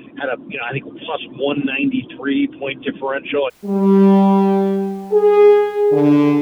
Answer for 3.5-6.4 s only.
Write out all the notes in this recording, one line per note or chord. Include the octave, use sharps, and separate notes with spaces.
G3
G#4
D3